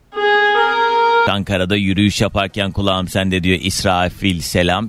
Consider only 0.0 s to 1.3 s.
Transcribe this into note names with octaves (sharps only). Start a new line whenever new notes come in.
G#4
A#4